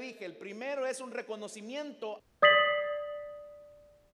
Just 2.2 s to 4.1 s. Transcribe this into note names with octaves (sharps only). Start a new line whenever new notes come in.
D5 D#6 A6 B6 C7 F#7